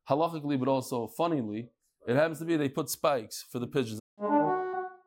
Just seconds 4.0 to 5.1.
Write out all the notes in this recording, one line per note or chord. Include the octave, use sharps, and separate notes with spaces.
G#3
D4
D#3
F#4